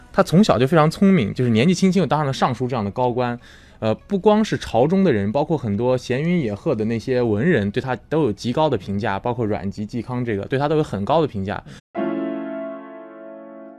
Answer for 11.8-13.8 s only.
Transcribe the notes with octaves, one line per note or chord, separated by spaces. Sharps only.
F3 A3 C#4 E4 F4 E5